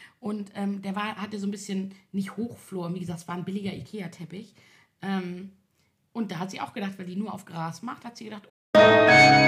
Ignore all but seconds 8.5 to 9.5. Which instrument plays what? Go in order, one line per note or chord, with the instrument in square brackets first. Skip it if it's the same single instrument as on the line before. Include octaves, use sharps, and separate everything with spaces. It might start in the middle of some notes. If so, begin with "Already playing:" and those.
[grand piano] A2 A3 D#5 [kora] D#4
[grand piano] C#2 G#6 D#7 [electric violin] F#5 C#7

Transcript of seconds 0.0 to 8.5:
Und ähm, der war, hatte so ein bisschen, nicht Hochflor, wie gesagt, es war ein billiger Ikea-Teppich. Ähm, und da hat sie auch gedacht, weil die nur auf Gras macht, hat sie gedacht,